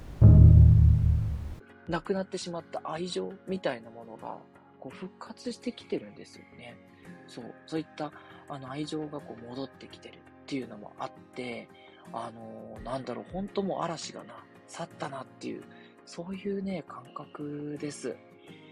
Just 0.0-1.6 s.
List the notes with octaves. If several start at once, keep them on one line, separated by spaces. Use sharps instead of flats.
D1 D#2 G#2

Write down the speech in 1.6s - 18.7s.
亡くなってしまった愛情みたいなものが、こう復活してきてるんですよね。そう、そういったあの愛情がこう戻ってきてるっていうのもあって、あのー、なんだろう、本当もう嵐がな、去ったなっていう、そういうね、感覚です。